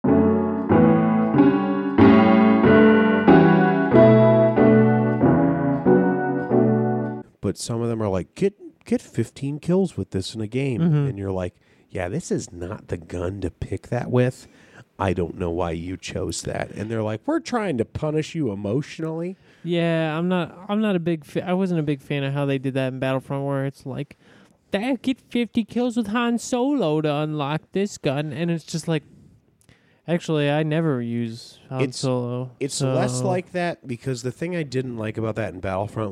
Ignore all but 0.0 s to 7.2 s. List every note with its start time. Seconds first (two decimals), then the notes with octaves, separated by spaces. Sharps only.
0.04 F#2 D3 A3 C#4
0.69 A2 E3 B3
1.34 D3 G3 C#4
1.98 A2 G3 C#4
2.63 G2 D3 A3 D4
3.27 E3 G3 C#4 F#4
3.91 B2 A3 E4
4.56 B2 A3 D4 F#4
5.21 E2 C#3 E3
5.86 C#3 F#3 B3 D4 F#4
6.49 B2 A3 D4 F#4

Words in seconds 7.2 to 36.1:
but some of them are like get get 15 kills with this in a game, Mhm. and you're like, yeah, this is not the gun to pick that with. I don't know why you chose that. And they're like, we're trying to punish you emotionally. Yeah, I'm not. I'm not a big. Fa- I wasn't a big fan of how they did that in Battlefront, where it's like, "They get 50 kills with Han Solo to unlock this gun," and it's just like, actually, I never use Han It's- Solo. It's so- less like that because the thing I didn't like about that in Battlefront